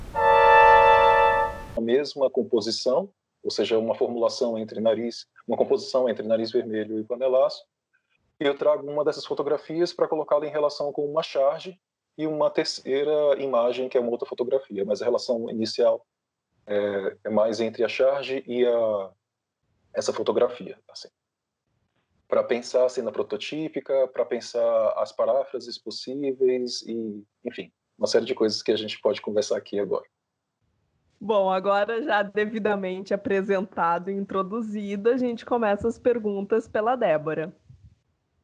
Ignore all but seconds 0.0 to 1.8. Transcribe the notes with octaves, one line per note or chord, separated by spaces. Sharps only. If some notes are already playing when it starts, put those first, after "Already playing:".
A#4 C#5 D5 E5 A5